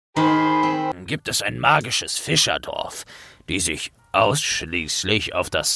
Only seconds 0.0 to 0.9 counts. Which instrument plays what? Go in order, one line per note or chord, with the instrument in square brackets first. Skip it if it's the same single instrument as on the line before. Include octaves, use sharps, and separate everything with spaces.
[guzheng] D#3 [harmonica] G#4 C5 B5
[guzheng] C4